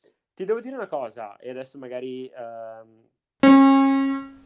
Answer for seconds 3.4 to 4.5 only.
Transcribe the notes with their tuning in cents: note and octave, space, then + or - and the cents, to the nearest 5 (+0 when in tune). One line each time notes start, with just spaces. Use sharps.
C#4 -35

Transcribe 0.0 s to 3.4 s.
Ti devo dire una cosa, e adesso magari uh,